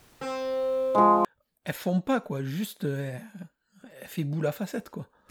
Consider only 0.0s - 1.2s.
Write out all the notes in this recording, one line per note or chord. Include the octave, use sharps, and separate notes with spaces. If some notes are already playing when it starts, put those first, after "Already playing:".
C4
F3 G#3